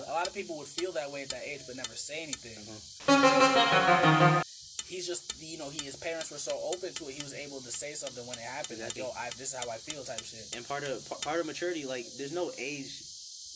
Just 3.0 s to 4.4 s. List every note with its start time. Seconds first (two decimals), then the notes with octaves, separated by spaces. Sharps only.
3.08 C#4
3.23 C4
3.40 C4
3.56 A#3
3.72 F#3
3.87 F3
4.03 D#3
4.20 F3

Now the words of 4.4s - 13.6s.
He's just you know he his parents were so open to it. He was able to say something when it happened. Like yo, I, this is how I feel, type shit. and part of part of maturity, like there's no age